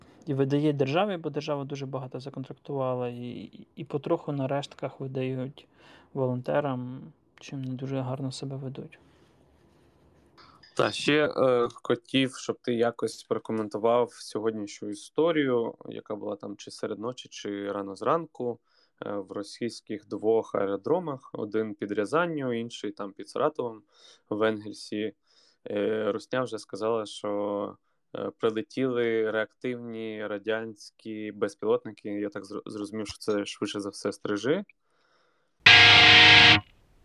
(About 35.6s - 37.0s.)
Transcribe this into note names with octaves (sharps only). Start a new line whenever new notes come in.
G#2 A#3